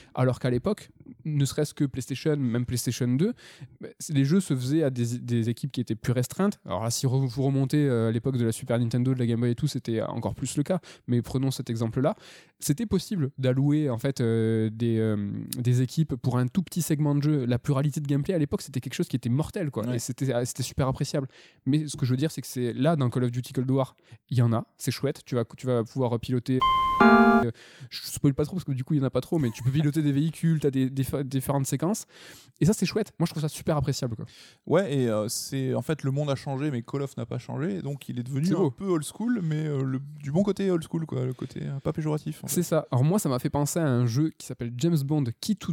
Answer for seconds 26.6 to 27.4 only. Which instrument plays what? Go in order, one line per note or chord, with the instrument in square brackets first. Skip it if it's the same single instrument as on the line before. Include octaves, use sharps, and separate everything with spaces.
[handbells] C6
A3 A#3 G4 G#5 D6 F6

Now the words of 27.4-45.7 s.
euh, Je spoil pas trop parce que du coup il y en a pas trop, mais tu peux piloter des véhicules, t'as des, différentes séquences. Et ça c'est chouette. Moi je trouve ça super appréciable. Quoi. Ouais, et euh, c'est en fait le monde a changé, mais Call of n'a pas changé, donc il est devenu C'est beau. un peu old school, mais euh, le, du bon côté old school, quoi, le côté euh, pas péjoratif. en fait. C'est ça. Alors moi ça m'a fait penser à un jeu qui s'appelle James Bond Key to